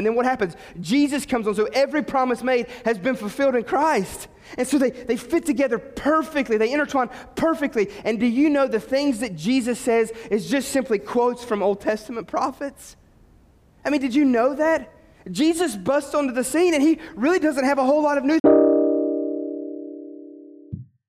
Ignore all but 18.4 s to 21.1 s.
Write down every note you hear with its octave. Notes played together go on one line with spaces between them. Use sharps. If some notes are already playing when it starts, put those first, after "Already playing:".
D4 E4 G4 A#4 D5 D#5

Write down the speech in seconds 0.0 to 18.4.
Then what happens? Jesus comes on. So every promise made has been fulfilled in Christ. And so they, they fit together perfectly. They intertwine perfectly. And do you know the things that Jesus says is just simply quotes from Old Testament prophets? I mean, did you know that? Jesus busts onto the scene and he really doesn't have a whole lot of new